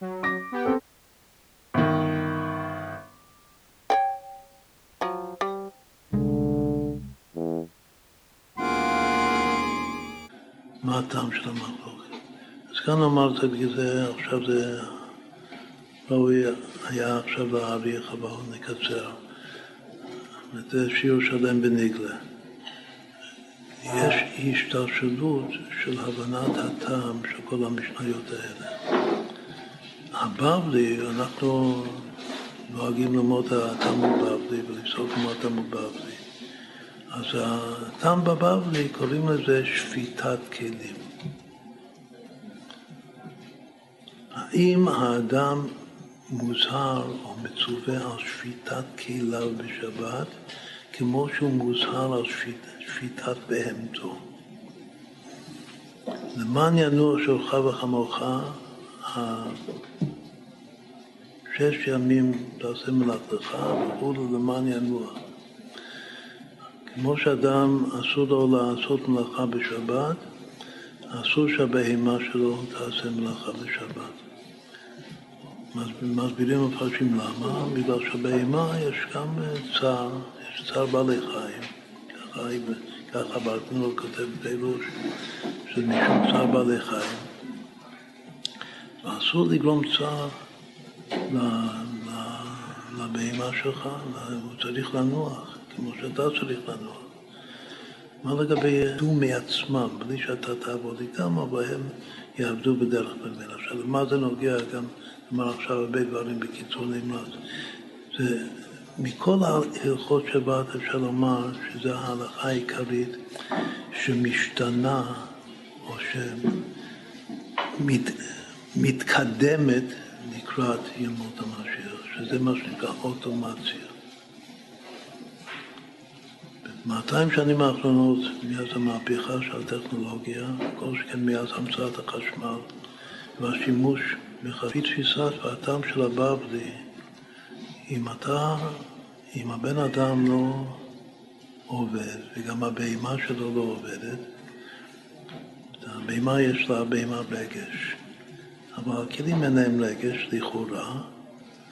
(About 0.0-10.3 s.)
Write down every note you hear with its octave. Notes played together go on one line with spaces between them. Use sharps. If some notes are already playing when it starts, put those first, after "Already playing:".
F#3
D6 A#6
B3 G4 G5
C4 A4
G1 D#3
C#5 D5 G5
F3 F#3
G3
C2 D3 G#3
E2
E1 D#2 A#3 F4 G#4 F#5 C6 D6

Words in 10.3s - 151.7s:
מה הטעם של המחלוקת. אז כאן אמרת, זה, עכשיו זה ראוי היה עכשיו להאריך, אבל נקצר. זה שיעור שלם בניגלה. יש השתלשלות של הבנת הטעם של כל המשניות האלה. הבבלי, אנחנו נוהגים ללמוד הטעם בבבלי ולפסוק כמו הטעם בבבלי. אז הטעם בבבלי קוראים לזה שפיטת כלים. האם האדם מוזהר או מצווה על שפיטת כליו בשבת כמו שהוא מוזהר על שפיטת, שפיטת בהמתו. למען ינוע שלך וחמורך שש ימים תעשה מלאכתך וכולו למען ינוע. כמו שאדם אסור לו לעשות מלאכה בשבת, אסור שהבהמה שלו תעשה מלאכה בשבת. מסבירים המפרשים למה, בגלל שבהמה יש גם צער, יש צער בעלי חיים, ככה, ככה ברקנור כותב בפירוש, שזה משום צער בעלי חיים. ואסור לגרום צער לבהמה שלך, הוא צריך לנוח, כמו שאתה צריך לנוח. מה לגבי יעבדו מעצמם, בלי שאתה תעבוד איתם, אבל הם יעבדו בדרך ממנו. עכשיו, למה זה נוגע גם, נאמר עכשיו הרבה דברים בקיצור נמרץ. זה מכל ההלכות שבת אפשר לומר שזו ההלכה העיקרית שמשתנה או שמתקדמת לקראת ימות המשיח, שזה מה שנקרא אוטומציה. 200 שנים האחרונות, מאז המהפכה של הטכנולוגיה, כל שכן מאז המצאת החשמל והשימוש בחפי תפיסת והטעם של הבבלי, אם אתה, אם הבן אדם לא עובד, וגם הבהמה שלו לא עובדת, הבהמה יש לה בהמה רגש, אבל הכלים אין להם רגש לכאורה,